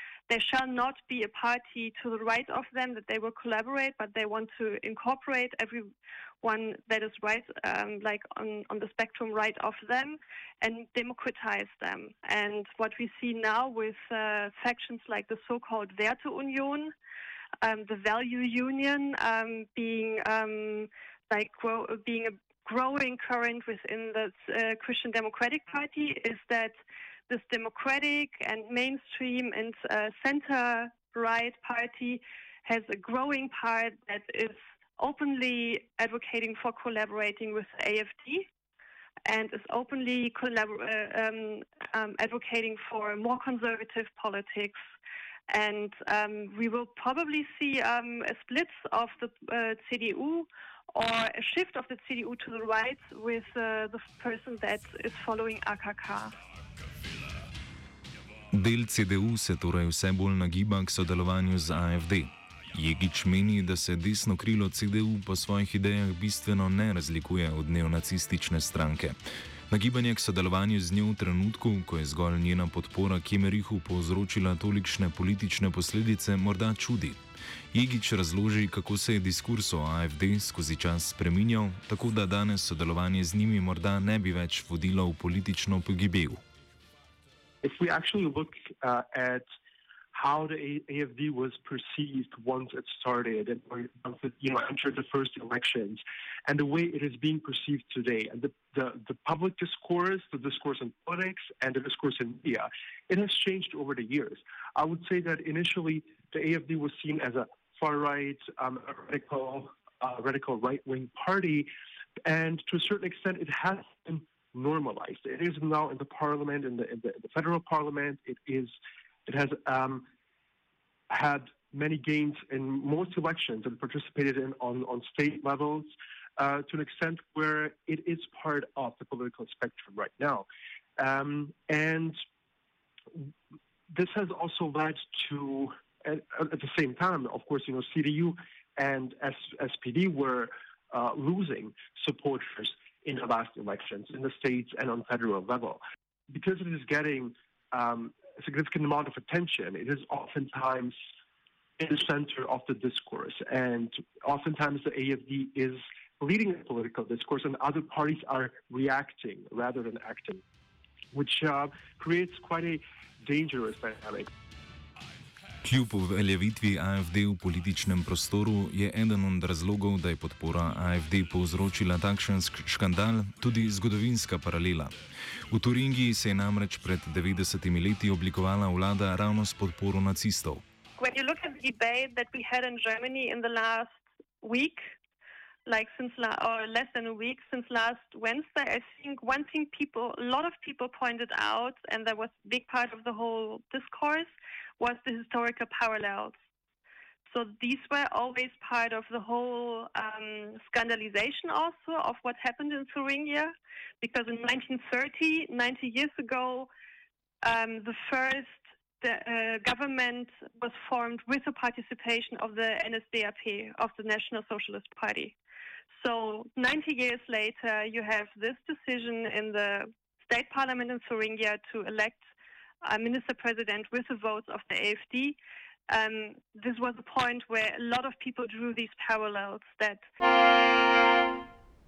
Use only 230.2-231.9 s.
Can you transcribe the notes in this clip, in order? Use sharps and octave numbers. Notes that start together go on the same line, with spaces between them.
A#3 C4 F4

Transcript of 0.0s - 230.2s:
there shall not be a party to the right of them that they will collaborate, but they want to incorporate everyone that is right, um, like on, on the spectrum right of them, and democratize them. And what we see now with uh, factions like the so-called Werteunion, um, the value union, um, being um, like being a growing current within the uh, Christian Democratic Party is that this democratic and mainstream and uh, center right party has a growing part that is openly advocating for collaborating with AFD and is openly collabor- uh, um, um, advocating for more conservative politics. And um, we will probably see um, a split of the uh, CDU or a shift of the CDU to the right with uh, the person that is following AKK. Del CDU se torej vse bolj nagiba k sodelovanju z AFD. Jegič meni, da se desno krilo CDU po svojih idejah bistveno ne razlikuje od neonacistične stranke. Nagibanje k sodelovanju z njo v trenutku, ko je zgolj njena podpora Kemerihu povzročila tolikšne politične posledice, morda čudi. Jegič razloži, kako se je diskurs o AFD skozi čas spreminjal, tako da danes sodelovanje z njimi morda ne bi več vodilo v politično pogibel. If we actually look uh, at how the AFD was perceived once it started and once it you know entered the first elections, and the way it is being perceived today, and the, the, the public discourse, the discourse in politics, and the discourse in media, it has changed over the years. I would say that initially the AFD was seen as a far right, um, radical, uh, radical right wing party, and to a certain extent, it has been normalized. It is now in the parliament, in the, in the, in the federal parliament. It is it has um, had many gains in most elections and participated in on, on state levels uh, to an extent where it is part of the political spectrum right now. Um, and this has also led to, at, at, the same time, of course, you know, CDU and S, SPD were uh, losing supporters in the last elections in the states and on federal level. Because it is getting um, significant amount of attention. It is oftentimes in the center of the discourse, and oftentimes the AFD is leading the political discourse, and other parties are reacting rather than acting, which uh, creates quite a dangerous dynamic. Kljub uveljavitvi AFD v političnem prostoru je eden od razlogov, da je podpora AFD povzročila takšen škandal, tudi zgodovinska paralela. V Turingiji se je namreč pred 90 leti oblikovala vlada ravno s podporo nacistov. When you look at the debate that we had in Germany in the last week, like since la- or less than a week since last Wednesday, I think one thing people, a lot of people pointed out, and that was a big part of the whole discourse, was the historical parallels. So these were always part of the whole um, scandalization also of what happened in Thuringia, because in 1930, 90 years ago, um, the first the uh, government was formed with the participation of the NSDAP, of the National Socialist Party. So 90 years later, you have this decision in the state parliament in Thuringia to elect a minister president with the votes of the AFD. Um, this was a point where a lot of people drew these parallels that